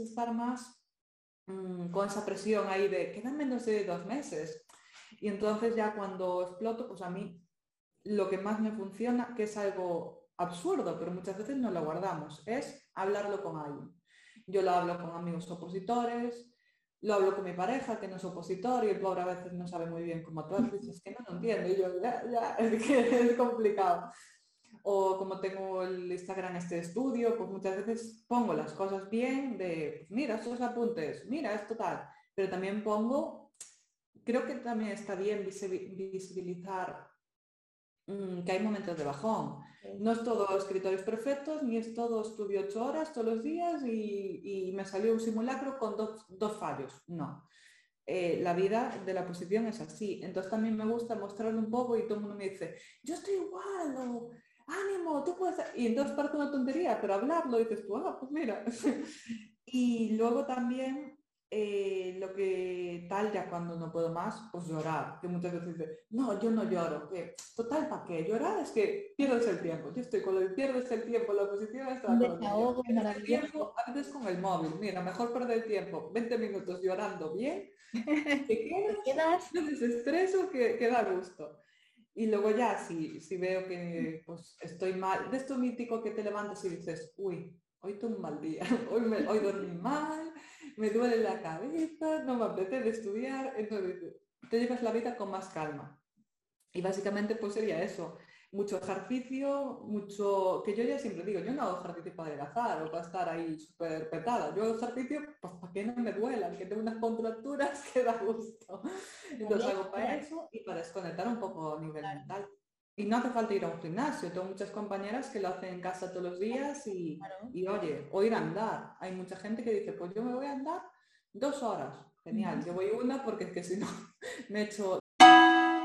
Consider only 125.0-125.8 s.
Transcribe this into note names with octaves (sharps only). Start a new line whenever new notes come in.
E4 F#5 B5 D#6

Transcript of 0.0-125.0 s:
a estar más mmm, con esa presión ahí de quedan menos de dos meses. Y entonces ya cuando exploto, pues a mí lo que más me funciona, que es algo absurdo, pero muchas veces no lo guardamos, es hablarlo con alguien. Yo lo hablo con amigos opositores, lo hablo con mi pareja, que no es opositor, y el pobre a veces no sabe muy bien cómo actuar, dices que no lo entiendo, y yo, ya, ya, es que es complicado. O como tengo el Instagram este estudio, pues muchas veces pongo las cosas bien de, mira, estos apuntes, mira, esto tal, pero también pongo, creo que también está bien visibilizar Mm, que hay momentos de bajón. No es todo escritores perfectos, ni es todo estudio ocho horas todos los días y, me salió un simulacro con dos, fallos. No. Eh, la vida de la posición es así. Entonces también me gusta mostrarlo un poco y todo el mundo me dice, yo estoy igual, o ánimo, tú puedes... Y entonces parte una tontería, pero hablarlo dices tú, ah, pues mira. y luego también eh, lo que tal ya cuando no puedo más, pues llorar, que muchas veces dicen, no, yo no lloro, que total, ¿para qué? Llorar es que pierdes el tiempo, yo estoy con el pierdes el tiempo, la posición está con el tiempo, a veces con el móvil, mira, mejor perder tiempo, 20 minutos llorando bien, que quedas, no desestreso, que, que da gusto. Y luego ya, si, si veo que pues, estoy mal, de esto mítico que te levantas y dices, uy, hoy tengo un mal día, hoy, me, hoy dormí mal, me duele la cabeza, no me apetece estudiar, entonces te llevas la vida con más calma. Y básicamente pues sería eso, mucho ejercicio, mucho, que yo ya siempre digo, yo no hago ejercicio para adelgazar o para estar ahí súper petada, yo hago ejercicio pues para que no me duelan, que tengo unas contracturas que da gusto. Entonces hago para eso y para desconectar un poco a nivel mental. Y no hace falta ir a un gimnasio, tengo muchas compañeras que lo hacen en casa todos los días y, y oye, o ir a andar. Hay mucha gente que dice, pues yo me voy a andar dos horas. Genial, yo voy una porque es que si no me echo,